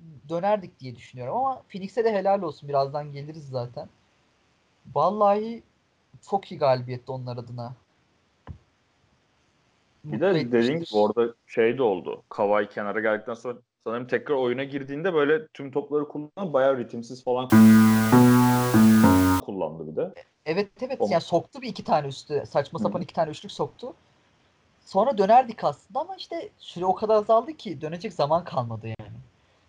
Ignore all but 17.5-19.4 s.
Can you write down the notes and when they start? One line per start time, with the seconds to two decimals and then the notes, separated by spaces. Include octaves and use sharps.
17.52 A2
18.12 B2
18.74 A2
19.04 F#2